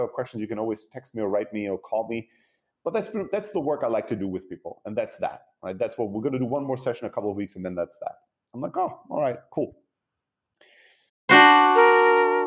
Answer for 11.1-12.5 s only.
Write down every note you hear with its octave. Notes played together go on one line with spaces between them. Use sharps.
D4 F#4 C5
A#4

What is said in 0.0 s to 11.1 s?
have questions you can always text me or write me or call me. But that's that's the work i like to do with people and that's that right? That's what we're going to do one more session a couple of weeks and then that's that. I'm like oh all right cool.